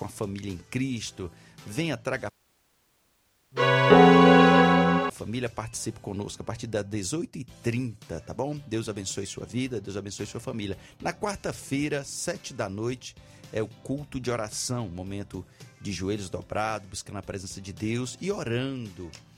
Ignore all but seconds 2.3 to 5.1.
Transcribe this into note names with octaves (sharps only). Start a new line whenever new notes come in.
C3 B4 C#5
F2 C4 G#4 A4 F#5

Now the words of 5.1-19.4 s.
família, participe conosco a partir das 18h30, tá bom? Deus abençoe sua vida, Deus abençoe sua família. Na quarta-feira, sete da noite, é o culto de oração, momento de joelhos dobrados, buscando a presença de Deus e orando